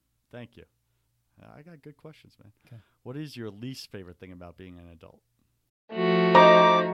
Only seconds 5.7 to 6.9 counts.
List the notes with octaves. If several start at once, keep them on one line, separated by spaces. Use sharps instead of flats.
F3 A3 F#4
D#4 C5 A#5 D6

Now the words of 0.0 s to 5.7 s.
Thank you. I got good questions, man. Okay. What is your least favorite thing about being an adult?